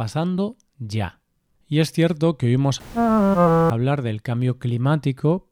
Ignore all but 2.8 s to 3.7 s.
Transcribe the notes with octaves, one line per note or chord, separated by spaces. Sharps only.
A#3
A3
G3
F3
E3